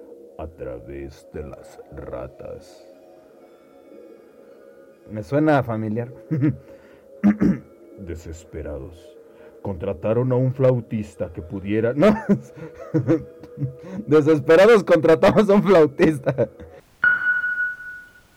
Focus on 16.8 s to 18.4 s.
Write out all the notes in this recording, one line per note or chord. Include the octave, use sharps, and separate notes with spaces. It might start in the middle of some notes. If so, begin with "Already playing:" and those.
F#6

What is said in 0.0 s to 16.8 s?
a través de las ratas. Me suena familiar. Desesperados, contrataron a un flautista que pudiera... No. Desesperados contratamos a un flautista.